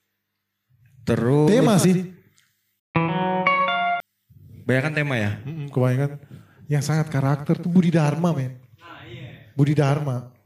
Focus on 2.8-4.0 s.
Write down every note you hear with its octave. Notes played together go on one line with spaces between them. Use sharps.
E3
F#3
C#5
F5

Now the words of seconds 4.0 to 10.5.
Banyak tema ya. Kebanyakan yang sangat karakter tuh Budi Dharma men. Budi Dharma.